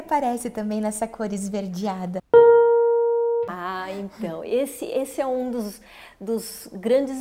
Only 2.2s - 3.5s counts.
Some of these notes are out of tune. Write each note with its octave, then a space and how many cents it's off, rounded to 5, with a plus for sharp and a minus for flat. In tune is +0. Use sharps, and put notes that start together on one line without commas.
A#4 +10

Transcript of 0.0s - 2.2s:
aparece também nessa cor esverdeada?